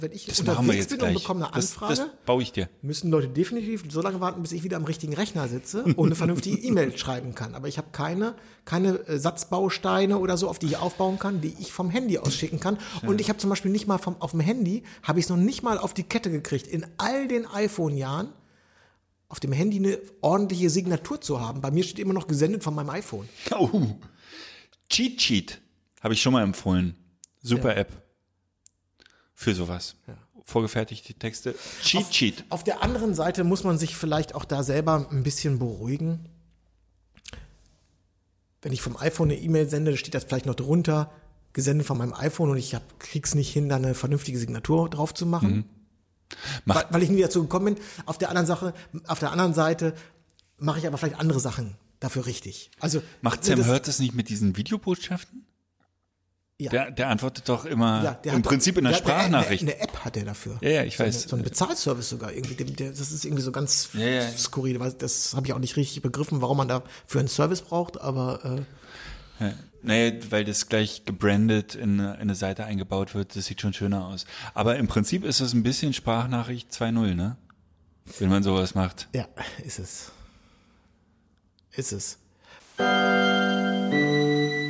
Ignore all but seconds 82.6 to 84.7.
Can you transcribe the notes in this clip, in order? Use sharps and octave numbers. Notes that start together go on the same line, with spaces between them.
G3 B3 F5 G6
D3 B6